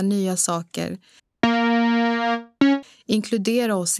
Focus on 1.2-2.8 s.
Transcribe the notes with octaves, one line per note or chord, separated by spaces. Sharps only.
A#3
C#4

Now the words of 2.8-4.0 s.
inkludera oss